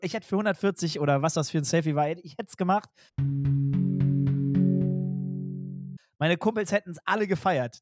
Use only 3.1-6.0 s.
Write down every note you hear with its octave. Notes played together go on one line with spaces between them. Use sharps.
C#3
C#3
F#3
C#3
C#3
F#3
C#3